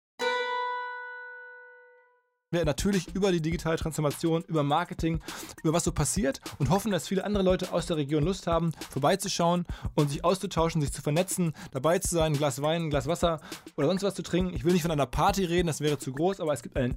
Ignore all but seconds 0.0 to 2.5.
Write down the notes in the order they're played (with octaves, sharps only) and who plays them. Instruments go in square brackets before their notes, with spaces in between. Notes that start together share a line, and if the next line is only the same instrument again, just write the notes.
[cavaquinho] A#4 B4 B5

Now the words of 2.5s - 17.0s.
wir natürlich über die digitale Transformation, über Marketing, über was so passiert und hoffen, dass viele andere Leute aus der Region Lust haben, vorbeizuschauen und sich auszutauschen, sich zu vernetzen, dabei zu sein, ein Glas Wein, ein Glas Wasser oder sonst was zu trinken. Ich will nicht von einer Party reden, das wäre zu groß, aber es gibt ein,